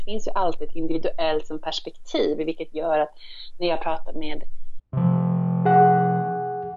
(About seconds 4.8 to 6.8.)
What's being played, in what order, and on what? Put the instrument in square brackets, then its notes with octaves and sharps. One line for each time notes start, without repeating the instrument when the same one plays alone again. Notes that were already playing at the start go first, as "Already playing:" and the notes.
[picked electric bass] C3 F3
[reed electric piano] G#4 F#5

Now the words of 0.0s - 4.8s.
Det finns ju alltid ett individuellt som perspektiv vilket gör att när jag pratar med